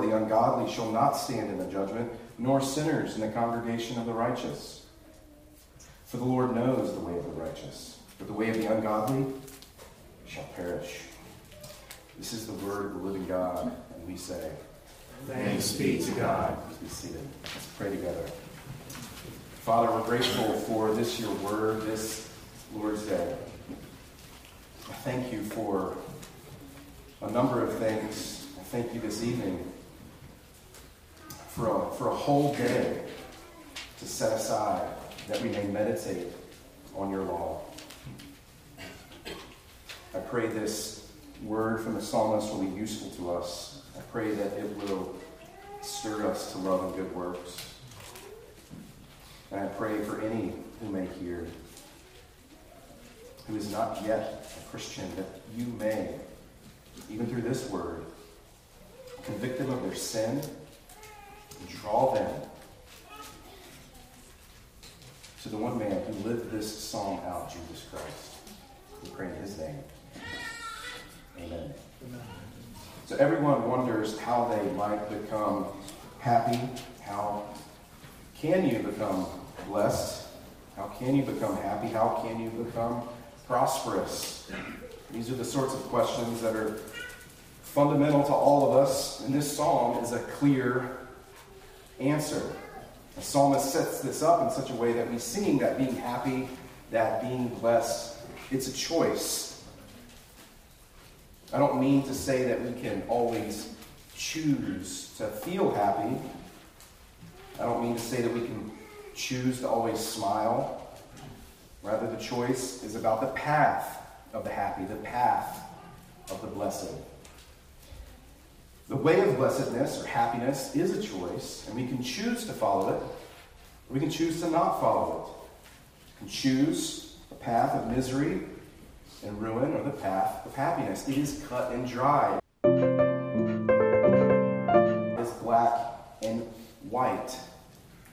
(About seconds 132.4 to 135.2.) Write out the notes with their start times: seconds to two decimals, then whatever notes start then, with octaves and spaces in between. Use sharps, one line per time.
132.64 C3 F3 D5
132.82 C5
132.99 D5
133.34 A2 F3
133.69 C5
133.80 A4
133.93 C5
134.03 C3 G3 D5
134.13 C5
134.21 A4
134.30 C5
134.68 F5
134.74 A2 F3 D5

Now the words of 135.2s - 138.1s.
it is black and white.